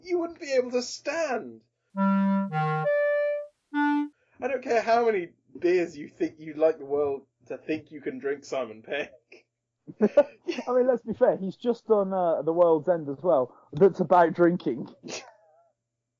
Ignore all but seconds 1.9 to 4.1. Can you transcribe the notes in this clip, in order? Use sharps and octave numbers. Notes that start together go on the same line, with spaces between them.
G3
D#3
D5
D4